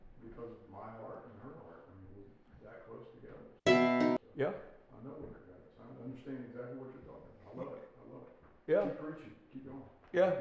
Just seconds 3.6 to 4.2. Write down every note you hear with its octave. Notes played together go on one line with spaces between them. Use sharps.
B2 E5
D#4